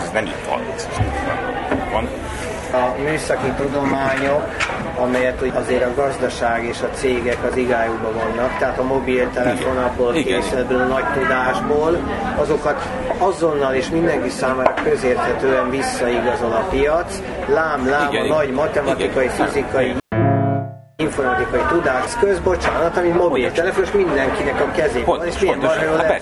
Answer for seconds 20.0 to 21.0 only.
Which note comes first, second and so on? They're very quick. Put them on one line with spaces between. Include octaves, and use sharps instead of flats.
A2 F3 C#3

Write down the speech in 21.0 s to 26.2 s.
informatikai tudás közbocsánat, ami mobiltelefon, és mindenkinek a kezében van, és milyen marha jól lehet